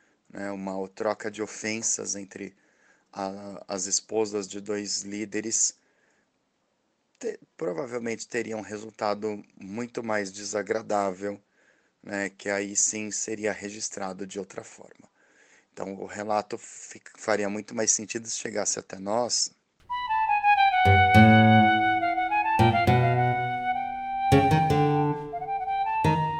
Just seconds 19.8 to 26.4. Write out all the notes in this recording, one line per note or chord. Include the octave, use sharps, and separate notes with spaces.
B5
A5
G#5
G#5
G5
F#5
G2
A2
F5
F#5
G#5
A5
A#2 G5
F5
B2 F#5
F5
F#5
G5
C#3
D#3
D3
F5
F#5
G5
F#5
G5
A5
D#3 A#5